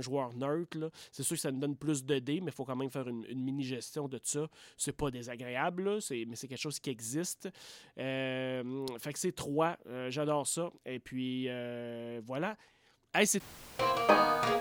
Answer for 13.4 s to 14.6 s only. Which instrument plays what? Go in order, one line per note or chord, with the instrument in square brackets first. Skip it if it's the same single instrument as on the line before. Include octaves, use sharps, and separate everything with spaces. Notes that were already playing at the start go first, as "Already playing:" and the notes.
[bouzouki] A#3 C4 E4
A#3
[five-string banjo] D#3 B3 G#5
[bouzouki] A#3 G#4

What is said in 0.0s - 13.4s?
joueur neutre. C'est sûr que ça nous donne plus de dés, mais il faut quand même faire une, mini-gestion de ça. C'est pas désagréable, là, mais c'est quelque chose qui existe. fait que c'est trois. J'adore ça. Et puis voilà. Hey, c'est